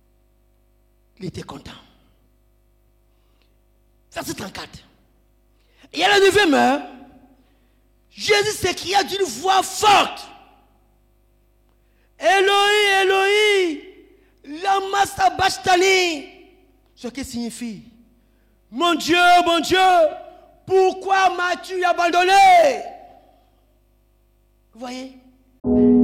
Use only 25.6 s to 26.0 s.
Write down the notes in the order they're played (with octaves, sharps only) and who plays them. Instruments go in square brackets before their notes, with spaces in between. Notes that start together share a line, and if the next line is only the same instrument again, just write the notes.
[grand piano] B1 B2 G#3 B3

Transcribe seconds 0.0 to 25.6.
Il était content. Verset 34. Et à la neuvième heure, Jésus s'écria d'une voix forte. Elohim, Elohim, lama sabachthani. Ce qui signifie, mon Dieu, mon Dieu, pourquoi m'as-tu abandonné? Vous voyez?